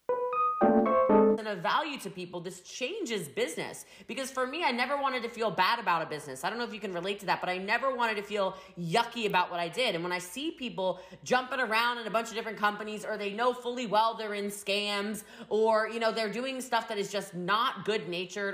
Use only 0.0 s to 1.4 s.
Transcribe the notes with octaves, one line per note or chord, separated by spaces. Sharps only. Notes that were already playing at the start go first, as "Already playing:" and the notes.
B4
D#6
A3 A#3 C#4 F4 D5 G5
C5 E5 C#6
G#3 C4 D4 A4 D5 D#5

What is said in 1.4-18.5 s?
and of value to people? This changes business. Because for me, I never wanted to feel bad about a business. I don't know if you can relate to that, but I never wanted to feel yucky about what I did. And when I see people jumping around in a bunch of different companies or they know fully well they're in scams or, you know, they're doing stuff that is just not good natured